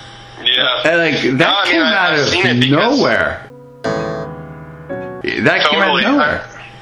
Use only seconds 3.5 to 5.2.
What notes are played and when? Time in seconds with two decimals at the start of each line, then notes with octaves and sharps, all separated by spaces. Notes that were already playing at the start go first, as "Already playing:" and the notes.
Already playing: C#3 B3
3.84 D#2 A2 C#3 E3 G#3 B3
4.89 B2 F#3 C#4 F#4 C#5